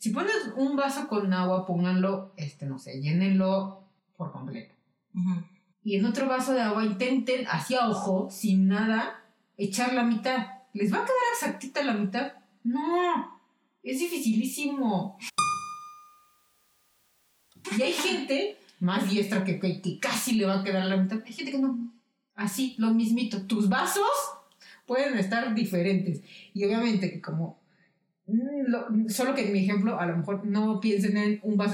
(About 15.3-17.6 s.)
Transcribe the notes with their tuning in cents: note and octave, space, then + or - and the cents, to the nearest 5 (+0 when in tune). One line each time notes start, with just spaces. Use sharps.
D#6 -40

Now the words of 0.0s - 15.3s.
Si pones un vaso con agua, pónganlo, este, no sé, llénenlo por completo. ujú. Y en otro vaso de agua intenten, hacia ojo, sin nada, echar la mitad. ¿Les va a quedar exactita la mitad? No, es dificilísimo.